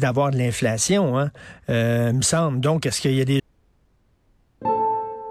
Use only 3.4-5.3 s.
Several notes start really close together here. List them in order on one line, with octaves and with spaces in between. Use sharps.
C5 A5 A4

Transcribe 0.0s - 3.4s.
d'avoir de l'inflation, hein, euh, me semble. Donc, est-ce qu'il y a des